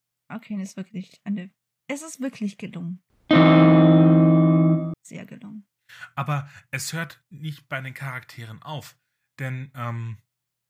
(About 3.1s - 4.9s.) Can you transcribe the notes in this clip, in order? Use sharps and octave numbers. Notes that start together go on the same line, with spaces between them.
E3 C4 D#4